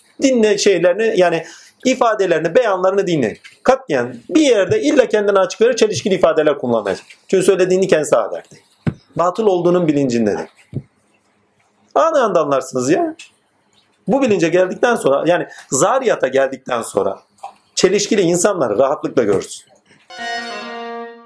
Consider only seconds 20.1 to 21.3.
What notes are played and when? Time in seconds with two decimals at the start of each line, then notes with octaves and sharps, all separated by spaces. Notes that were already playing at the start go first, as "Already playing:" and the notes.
Already playing: F4 C5 F#5
20.19 A#3
20.38 A#3
20.50 G#3
20.62 A#3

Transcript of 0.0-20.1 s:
dinle şeylerini yani ifadelerini, beyanlarını dinleyin. Katlayan bir yerde illa kendine açık verir çelişkili ifadeler kullanmayacak. Çünkü söylediğini kendisi haber. Batıl olduğunun bilincindedir. Aynı anda anlarsınız ya. Bu bilince geldikten sonra yani zariyata geldikten sonra çelişkili insanları rahatlıkla görürsün.